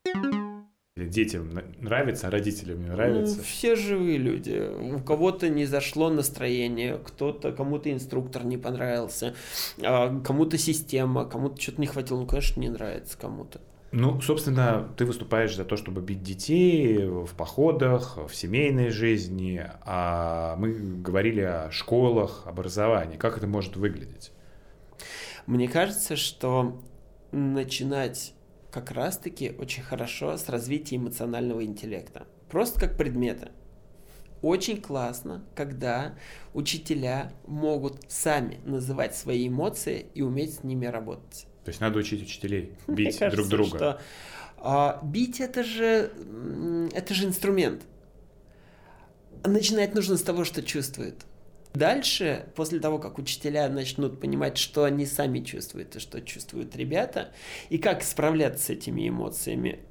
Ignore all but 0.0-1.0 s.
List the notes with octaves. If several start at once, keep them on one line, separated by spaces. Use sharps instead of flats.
F#4
G3
C#4
G#3